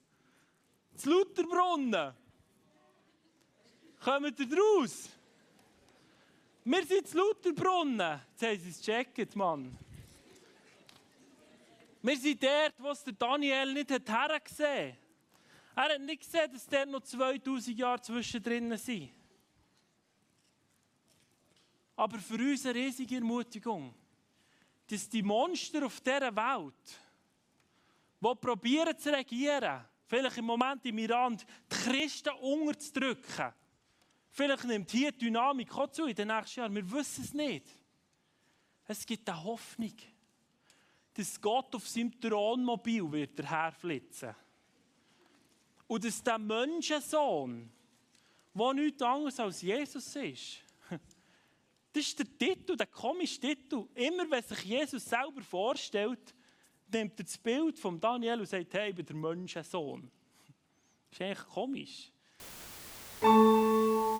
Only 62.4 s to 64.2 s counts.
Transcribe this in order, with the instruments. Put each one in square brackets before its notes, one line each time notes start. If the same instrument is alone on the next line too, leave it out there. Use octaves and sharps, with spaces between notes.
[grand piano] A3 A5 C#6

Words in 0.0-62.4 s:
Zu Lutherbrunnen. Kommt ihr raus? Wir sind zu Lutherbrunnen. Jetzt haben sie es gecheckt, Mann. Wir sind dort, wo der Daniel nicht hat hergesehen hat. Er hat nicht gesehen, dass dort noch 2000 Jahre zwischendrin sind. Aber für uns eine riesige Ermutigung, dass die Monster auf dieser Welt, die probieren zu regieren, vielleicht im Moment im Iran, die Christen unterzudrücken, vielleicht nimmt hier die Dynamik auch zu in den nächsten Jahren, wir wissen es nicht. Es gibt eine Hoffnung dass Gott auf seinem Thronmobil wird daherflitzen. Und dass der Menschensohn, der nichts anderes als Jesus ist, das ist der Titel, der komische Titel. Immer wenn sich Jesus selber vorstellt, nimmt er das Bild von Daniel und sagt, hey, ich bin der Menschensohn. Das ist eigentlich komisch.